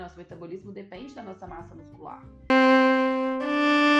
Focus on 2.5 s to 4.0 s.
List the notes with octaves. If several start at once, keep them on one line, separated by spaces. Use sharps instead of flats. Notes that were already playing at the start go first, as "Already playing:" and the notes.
Already playing: C4
D4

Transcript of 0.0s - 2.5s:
nosso metabolismo depende da nossa massa muscular.